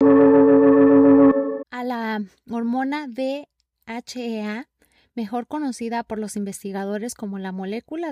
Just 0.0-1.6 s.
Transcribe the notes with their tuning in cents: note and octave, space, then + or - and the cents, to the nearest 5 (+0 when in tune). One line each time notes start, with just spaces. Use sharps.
C#4 +0 A4 +0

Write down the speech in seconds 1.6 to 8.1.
a la hormona DHEA, mejor conocida por los investigadores como la molécula